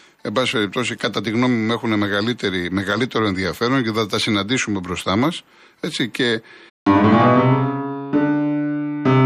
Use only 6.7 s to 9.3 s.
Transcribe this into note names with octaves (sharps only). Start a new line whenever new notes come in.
G2
G#2
A2
A#2
B2
C3
C#3
D3
C3